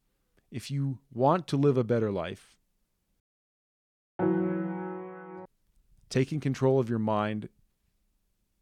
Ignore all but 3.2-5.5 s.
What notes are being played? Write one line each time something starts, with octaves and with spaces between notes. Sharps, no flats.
E3 F#3